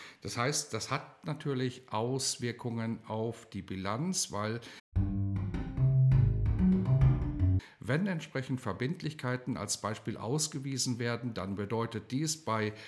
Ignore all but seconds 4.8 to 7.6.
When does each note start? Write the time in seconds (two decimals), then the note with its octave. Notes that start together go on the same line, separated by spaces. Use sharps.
4.96 G2
5.36 F3
5.54 C4
5.77 C3
6.12 G#1
6.46 D2
6.59 F#3
6.72 D1
6.85 C3
7.01 D2
7.22 D4
7.39 F#2